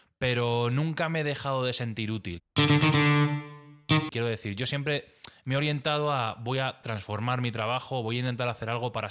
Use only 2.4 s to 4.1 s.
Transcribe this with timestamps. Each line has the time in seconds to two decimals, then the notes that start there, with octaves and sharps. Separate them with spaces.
2.58 D3
2.70 D3
2.82 D#3
2.94 D3
3.91 D#3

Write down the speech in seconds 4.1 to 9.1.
Quiero decir, yo siempre me he orientado a voy a transformar mi trabajo, voy a intentar hacer algo para